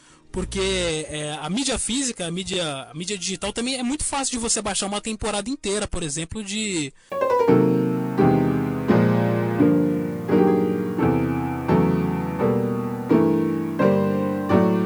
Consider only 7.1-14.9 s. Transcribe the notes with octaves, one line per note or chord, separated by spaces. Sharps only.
C#5
C5
B4
A#4
C3 D#3 F#3 A#3 A4
E2 C3 D#3 G#3 G4
A#2 F3 G#3
G2 D3 F3 A#3
G2 D#3 F#3 A#3 G#4
G4
G#4
E2 C3 E3 A4
E2 C#3 F#3 A3 A4
B2 G3 A#3 A4
G2 E3 A3 A#4
G2 D3 G3 A#3 C5
A2 F#3 A3 D5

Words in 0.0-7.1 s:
Porque é, a mídia física, a mídia, a mídia digital também é muito fácil de você baixar uma temporada inteira, por exemplo, de,